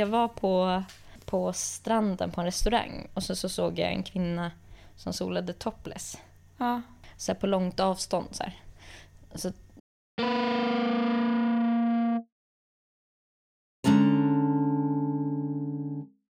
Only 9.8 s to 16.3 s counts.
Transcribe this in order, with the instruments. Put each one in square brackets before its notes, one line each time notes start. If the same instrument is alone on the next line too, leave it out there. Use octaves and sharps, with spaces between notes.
[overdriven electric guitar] A#3 B4
[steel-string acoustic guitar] D3 G#3 C#4 A5 A#5